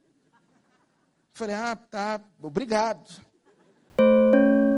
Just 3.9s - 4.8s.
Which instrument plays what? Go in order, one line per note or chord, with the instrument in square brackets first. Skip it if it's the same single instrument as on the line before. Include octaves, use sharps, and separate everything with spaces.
[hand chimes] A3 C5
C#4 C#5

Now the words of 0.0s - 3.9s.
Eu falei: Ah, tá, obrigado.